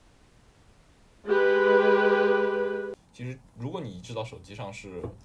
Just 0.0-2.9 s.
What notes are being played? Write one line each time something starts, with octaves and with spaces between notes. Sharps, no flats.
G#3 G4 B4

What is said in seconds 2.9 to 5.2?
其实如果你移植到手机上是